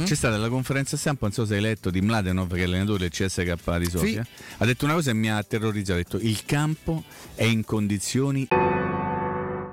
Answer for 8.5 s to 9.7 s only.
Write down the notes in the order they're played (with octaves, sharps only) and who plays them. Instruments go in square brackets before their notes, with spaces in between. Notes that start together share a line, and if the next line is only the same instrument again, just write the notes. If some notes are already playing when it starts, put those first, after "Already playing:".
[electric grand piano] G1 F2 F#4 B4 A5 D#7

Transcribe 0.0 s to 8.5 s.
C'è stata la conferenza stampa, non so se hai letto, di Mladenov che è allenatore del CSK di Sofia. Ha detto una cosa e mi ha terrorizzato, ha detto il campo è in condizioni